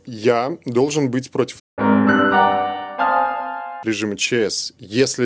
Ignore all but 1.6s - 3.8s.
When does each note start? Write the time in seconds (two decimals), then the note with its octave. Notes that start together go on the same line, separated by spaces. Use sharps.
1.78 G#2 C4 A#4
2.04 G2 D4 E6 F#6
2.31 D5 F#5 G5 A#5 D6
2.98 C5 F5 G#5 A5 D#6 F6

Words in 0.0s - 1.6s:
я должен быть против